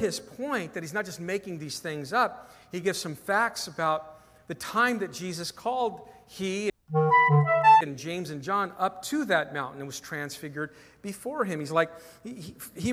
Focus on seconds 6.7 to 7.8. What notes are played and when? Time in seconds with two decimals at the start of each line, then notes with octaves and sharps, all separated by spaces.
6.91 D#3
7.11 B5
7.28 D3
7.45 E5
7.64 A5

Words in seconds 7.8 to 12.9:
and James and John up to that mountain and was transfigured before him. He's like, he, he